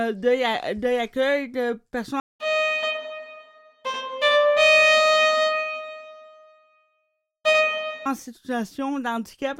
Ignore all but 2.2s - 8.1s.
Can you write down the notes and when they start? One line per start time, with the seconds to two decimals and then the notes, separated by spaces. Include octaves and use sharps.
2.42 D#5
3.85 C5
4.22 D5
4.57 D#5
7.46 D#5